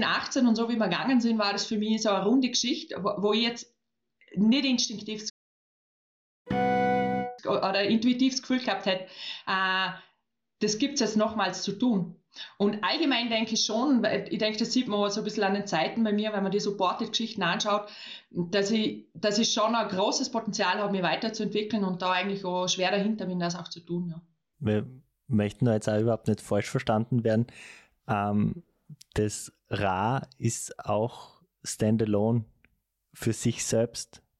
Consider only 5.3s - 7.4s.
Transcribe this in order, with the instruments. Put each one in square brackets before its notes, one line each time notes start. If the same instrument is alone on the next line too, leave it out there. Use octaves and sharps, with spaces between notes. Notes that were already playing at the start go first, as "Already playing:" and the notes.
[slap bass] C2 A2 [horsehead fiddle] B4 F#5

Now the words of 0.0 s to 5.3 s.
18 und so wie wir gegangen sind, war das für mich so eine runde Geschichte, wo, wo ich jetzt nicht instinktiv